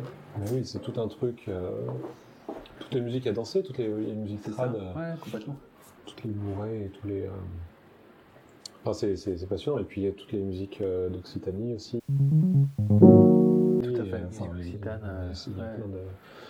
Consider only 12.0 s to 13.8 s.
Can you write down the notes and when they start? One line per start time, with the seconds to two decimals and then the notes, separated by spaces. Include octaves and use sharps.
12.09 C#3
12.20 C#3
12.32 D#3
12.43 F#3
12.54 C#3
12.79 G#2
12.90 G#2
13.01 G#2 D#3 F#3 A#3 F#4
13.13 G#2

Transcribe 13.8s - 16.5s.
Tout à fait, euh, ouais. de-